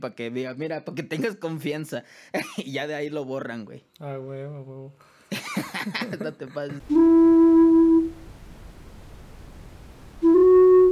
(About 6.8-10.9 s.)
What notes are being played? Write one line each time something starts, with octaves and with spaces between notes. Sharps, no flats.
D4
E4
E4
F#4